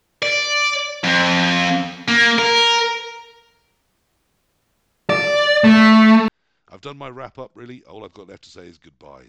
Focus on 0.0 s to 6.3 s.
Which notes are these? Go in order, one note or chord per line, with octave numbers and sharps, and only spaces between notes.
D5
F2
A#3
A#4
D5
A3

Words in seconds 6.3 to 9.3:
I've done my wrap up, really. All I've got left to say is goodbye.